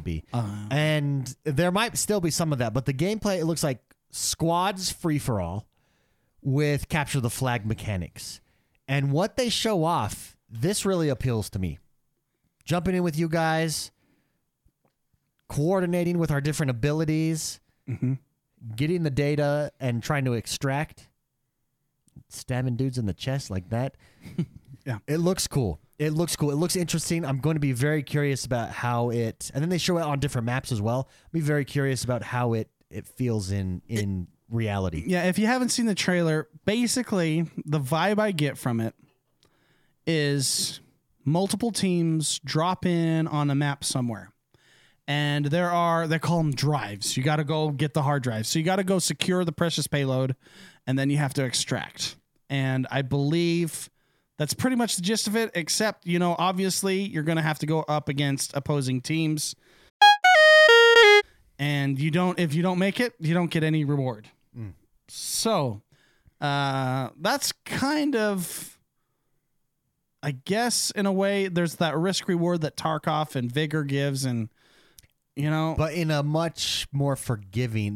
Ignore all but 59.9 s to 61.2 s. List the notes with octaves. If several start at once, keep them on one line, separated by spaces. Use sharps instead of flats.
G#5
F#5
D#5
A#4
A#4
G#4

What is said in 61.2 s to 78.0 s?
and you don't if you don't make it, you don't get any reward. So, uh, that's kind of, I guess, in a way, there's that risk reward that Tarkov and Vigor gives, and you know, But in a much more forgiving.